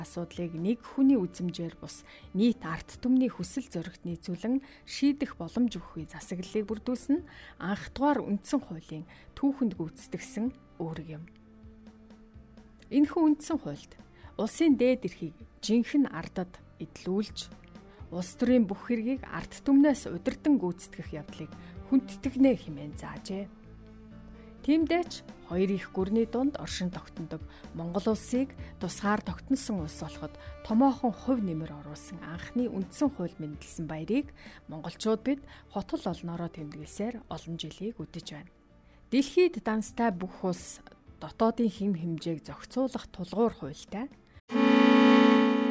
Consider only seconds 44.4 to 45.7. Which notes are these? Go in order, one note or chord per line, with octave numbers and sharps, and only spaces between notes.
A3 B3 C#4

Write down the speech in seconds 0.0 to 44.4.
асуудлыг нэг хүний үзмжээр бус нийт арт түмний хүсэл зоригт нийцүүлэн шийдэх боломж өгөхүй засаглалыг бүрдүүлсэн анх дугаар үндсэн хуулийн түүхэнд гүйцэтгсэн үүрэг юм. Энэхүү үндсэн хуульд улсын дээд эрхийг жинхэнэ ардад идлүүлж улс төрийн бүх хэргийг арт түмнээс удирдан гүйцэтгэх явдлыг хүндэтгэнэ хэмээн заажээ. Тиймдээч хоёр их гүрний дунд оршин тогтнодог Монгол улсыг тусгаар тогтносон улс болоход томоохон хувь нэмэр оруулсан анхны үндсэн хууль мэндэлсэн баярыг монголчууд бид хотол олноороо тэмдэглэсээр олон жилийг үдэж байна. Дэлхийд данстай бүх улс дотоодын хим хэмжээг зохицуулах тулгуур хуультай.